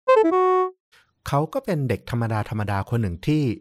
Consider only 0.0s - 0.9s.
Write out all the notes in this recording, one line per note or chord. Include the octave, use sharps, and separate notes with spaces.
C5
A4
E4
F#4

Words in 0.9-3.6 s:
เขาก็เป็นเด็กธรรมดาธรรมดาคนหนึ่งที่